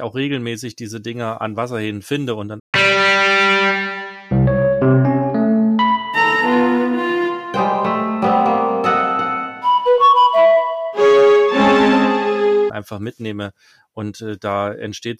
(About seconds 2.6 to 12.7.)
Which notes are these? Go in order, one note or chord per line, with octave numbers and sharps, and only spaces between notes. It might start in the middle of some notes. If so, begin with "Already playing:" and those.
G3
C2
C#5
C3
C#4
A3
B5
A4 A#5
B3 F4
F4
G3 G#3 C5 G5
A3
G3 B3 C4
A#3
A4 D#5 F#5
F#5
B5
B4
C#6
B5
E5
G#4 C#5
G#3 C4 C#4 A5
G#4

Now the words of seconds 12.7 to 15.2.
einfach mitnehme. Und äh, da entsteht